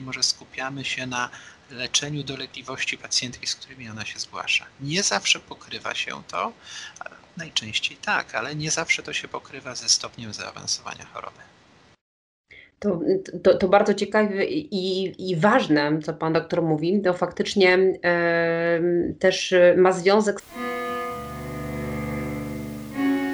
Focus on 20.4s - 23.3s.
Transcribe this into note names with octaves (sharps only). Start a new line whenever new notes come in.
B3 F4
D2 B2
C#4 F#4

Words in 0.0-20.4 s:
może skupiamy się na leczeniu dolegliwości pacjentki, z którymi ona się zgłasza. Nie zawsze pokrywa się to, najczęściej tak, ale nie zawsze to się pokrywa ze stopniem zaawansowania choroby. To, to, to, bardzo ciekawe i, i ważne, co Pan doktor mówi, to faktycznie e, też ma związek